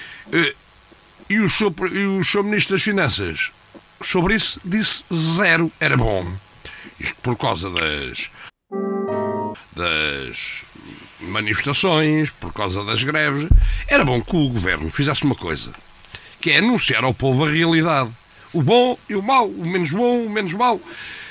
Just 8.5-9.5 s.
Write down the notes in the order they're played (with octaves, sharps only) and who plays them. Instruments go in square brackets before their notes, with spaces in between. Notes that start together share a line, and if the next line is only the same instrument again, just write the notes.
[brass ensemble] G3 A3 C4 [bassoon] G4
[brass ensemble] G#2 B2 A#5 [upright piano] A3 D#5